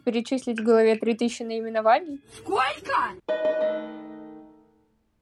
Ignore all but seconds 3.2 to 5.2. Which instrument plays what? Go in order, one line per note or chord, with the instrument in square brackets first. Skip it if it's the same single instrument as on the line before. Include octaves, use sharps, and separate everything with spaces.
[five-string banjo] B4 D#5
B4 D#5
D#3 A3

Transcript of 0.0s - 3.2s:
перечислить в голове 3000 наименований. Сколько?